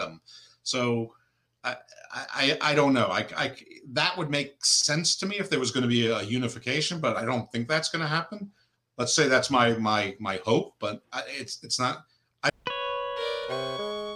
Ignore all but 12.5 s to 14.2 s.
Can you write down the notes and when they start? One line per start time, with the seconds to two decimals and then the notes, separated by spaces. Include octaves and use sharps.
12.67 B4 C#5
13.16 A#4 D5
13.50 C3 C#6
13.79 G#3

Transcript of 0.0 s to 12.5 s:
them. So I I, I don't know. I, I that would make sense to me if there was going to be a unification, but I don't think that's going to happen. Let's say that's my my my hope, but it's it's not. I